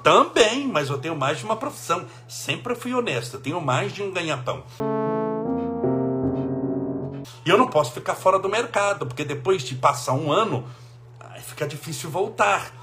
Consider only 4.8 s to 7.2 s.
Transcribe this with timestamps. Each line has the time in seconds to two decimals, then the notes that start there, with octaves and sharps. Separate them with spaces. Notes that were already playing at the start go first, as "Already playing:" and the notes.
Already playing: C#3 A3
5.06 E3
5.45 F2 A#3
5.83 C3
6.23 F#1
6.62 F#2
7.01 C#3